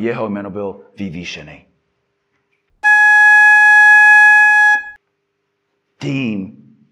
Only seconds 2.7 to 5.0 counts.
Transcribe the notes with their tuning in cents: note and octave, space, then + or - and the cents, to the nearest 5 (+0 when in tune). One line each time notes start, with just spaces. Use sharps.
G#5 +25